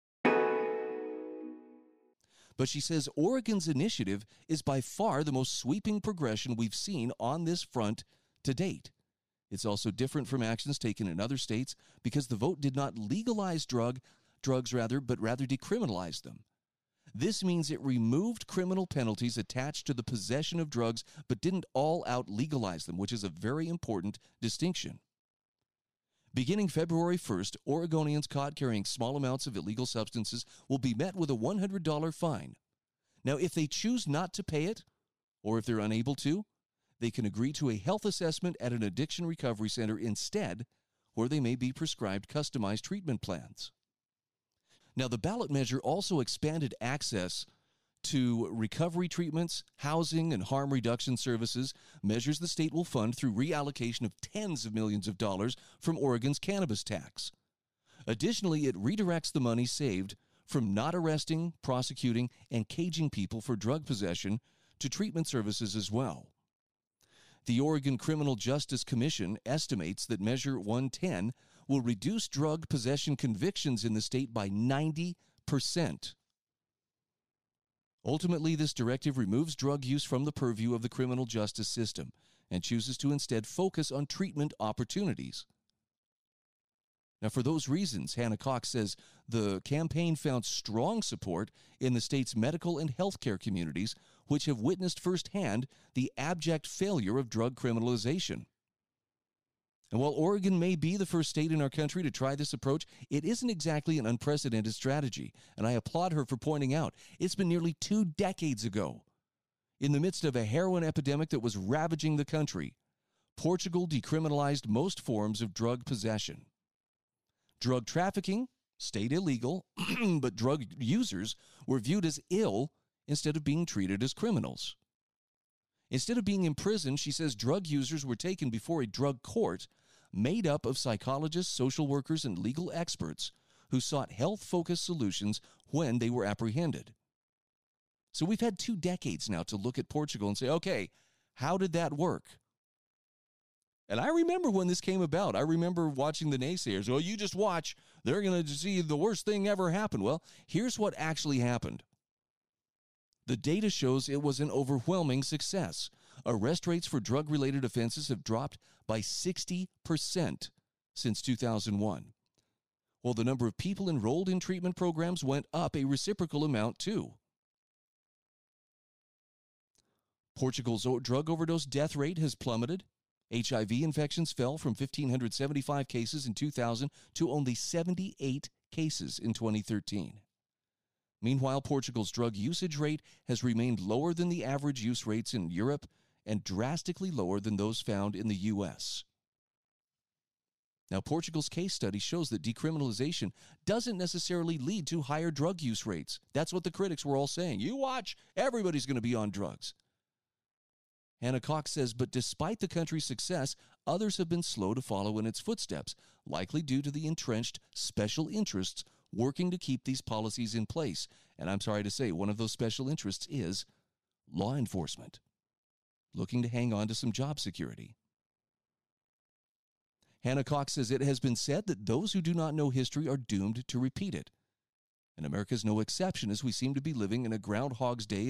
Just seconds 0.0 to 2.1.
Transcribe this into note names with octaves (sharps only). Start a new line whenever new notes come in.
B3 D#4 F#4 G#4 A4 B4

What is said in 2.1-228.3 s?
But she says Oregon's initiative is by far the most sweeping progression we've seen on this front to date. It's also different from actions taken in other states because the vote did not legalize drug drugs rather, but rather decriminalize them. This means it removed criminal penalties attached to the possession of drugs, but didn't all out legalize them, which is a very important distinction. Beginning February 1st, Oregonians caught carrying small amounts of illegal substances will be met with a $100 fine. Now, if they choose not to pay it, or if they're unable to, they can agree to a health assessment at an addiction recovery center instead, where they may be prescribed customized treatment plans. Now, the ballot measure also expanded access to recovery treatments, housing, and harm reduction services, measures the state will fund through reallocation of tens of millions of dollars from Oregon's cannabis tax. Additionally, it redirects the money saved from not arresting, prosecuting, and caging people for drug possession to treatment services as well. The Oregon Criminal Justice Commission estimates that Measure 110 will reduce drug possession convictions in the state by 90%. Ultimately, this directive removes drug use from the purview of the criminal justice system and chooses to instead focus on treatment opportunities. Now, for those reasons, Hannah Cox says the campaign found strong support in the state's medical and healthcare communities, which have witnessed firsthand the abject failure of drug criminalization. And while Oregon may be the first state in our country to try this approach, it isn't exactly an unprecedented strategy. And I applaud her for pointing out it's been nearly two decades ago. In the midst of a heroin epidemic that was ravaging the country, Portugal decriminalized most forms of drug possession. Drug trafficking stayed illegal, but drug users were viewed as ill instead of being treated as criminals. Instead of being imprisoned, she says drug users were taken before a drug court made up of psychologists, social workers, and legal experts who sought health focused solutions when they were apprehended. So we've had two decades now to look at Portugal and say, okay, how did that work? And I remember when this came about. I remember watching the naysayers. Well, you just watch. They're going to see the worst thing ever happen. Well, here's what actually happened. The data shows it was an overwhelming success. Arrest rates for drug related offenses have dropped by 60% since 2001. While the number of people enrolled in treatment programs went up a reciprocal amount too. Portugal's drug overdose death rate has plummeted. HIV infections fell from 1,575 cases in 2000 to only 78 cases in 2013. Meanwhile, Portugal's drug usage rate has remained lower than the average use rates in Europe and drastically lower than those found in the U.S. Now, Portugal's case study shows that decriminalization doesn't necessarily lead to higher drug use rates. That's what the critics were all saying. You watch, everybody's going to be on drugs. Hannah Cox says, but despite the country's success, others have been slow to follow in its footsteps, likely due to the entrenched special interests working to keep these policies in place. And I'm sorry to say, one of those special interests is law enforcement, looking to hang on to some job security. Hannah Cox says it has been said that those who do not know history are doomed to repeat it. And America is no exception as we seem to be living in a groundhog's day